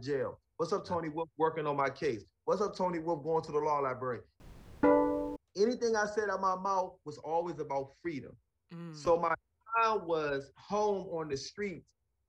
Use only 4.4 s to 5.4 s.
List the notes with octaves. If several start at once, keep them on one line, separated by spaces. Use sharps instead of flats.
D4 B4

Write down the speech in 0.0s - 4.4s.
jail." What's up, Tony Wolf? Working on my case. What's up, Tony Wolf? Going to the law library.